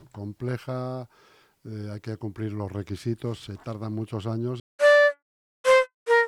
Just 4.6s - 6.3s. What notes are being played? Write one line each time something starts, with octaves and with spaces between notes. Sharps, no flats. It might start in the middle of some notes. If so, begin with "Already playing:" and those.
D5
C5
A#4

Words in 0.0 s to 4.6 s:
compleja, eh, hay que cumplir los requisitos, se tardan muchos años